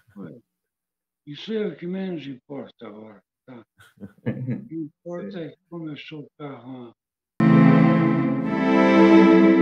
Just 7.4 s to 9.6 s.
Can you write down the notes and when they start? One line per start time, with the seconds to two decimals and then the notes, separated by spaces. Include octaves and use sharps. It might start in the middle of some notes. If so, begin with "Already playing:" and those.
Already playing: C#3 E3 A3 C4
8.45 G3 C4 E4 A4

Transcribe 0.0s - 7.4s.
foi. Isso é o que menos importa agora, tá? O que importa é que começou o carro,